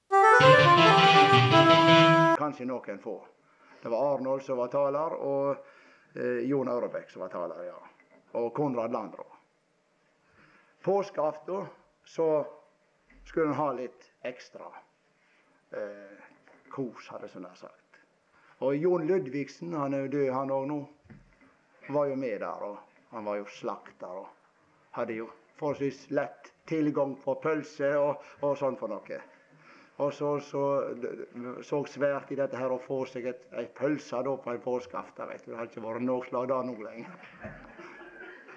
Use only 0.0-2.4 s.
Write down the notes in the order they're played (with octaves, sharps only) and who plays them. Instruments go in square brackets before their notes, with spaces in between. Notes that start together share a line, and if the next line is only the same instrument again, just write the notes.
[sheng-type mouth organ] G4
A4
B4
[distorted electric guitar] D3 [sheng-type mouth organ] C5
[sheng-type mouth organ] D5
[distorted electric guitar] D3
[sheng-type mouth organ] F4
[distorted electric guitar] E3 [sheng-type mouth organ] E4
[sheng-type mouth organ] A4
G4
[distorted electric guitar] F3
[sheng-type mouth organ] G4
[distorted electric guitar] E3
[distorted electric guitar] D3 [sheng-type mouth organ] G4
[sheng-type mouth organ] G4
[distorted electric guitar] B2
[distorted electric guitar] D3 [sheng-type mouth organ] E4
[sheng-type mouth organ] E4
[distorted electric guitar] E3
[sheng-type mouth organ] E4
[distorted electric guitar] E3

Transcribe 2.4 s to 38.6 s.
Kanskje noen få. Det var Arnold som var taler, og eh, Jon Aurebekk som var taler, ja. Og Konrad Landrå. Påskeaften så skulle en ha litt ekstra eh, kos, hadde jeg nær sagt. Og Jon Ludvigsen, han er jo død han òg nå, var jo med der. og han var jo slakter og hadde jo forholdsvis lett tilgang på pølse og, og sånn for noe. Og så så, så svært i dette her å få seg et, ei pølse da på en påskeaften. Det har ikke vært noe slag da nå lenger.